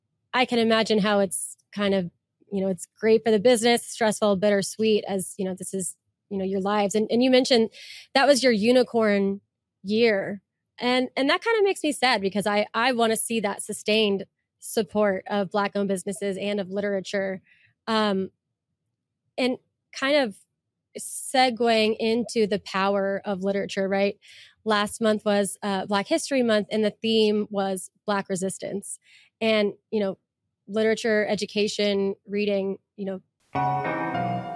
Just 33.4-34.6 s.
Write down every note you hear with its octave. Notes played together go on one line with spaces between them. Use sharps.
C#3 F#5
E3 G3 C4 D#4
B1 F5